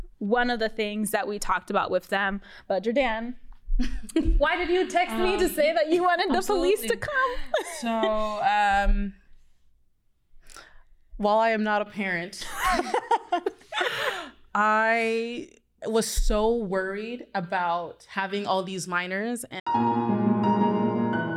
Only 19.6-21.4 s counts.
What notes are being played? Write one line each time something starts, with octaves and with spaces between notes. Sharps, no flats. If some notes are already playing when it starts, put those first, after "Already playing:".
A#5
A#2 G#5
A#2
G#3
G#3
G#3 A#5
G#3
A#2
A#2
E3 F#6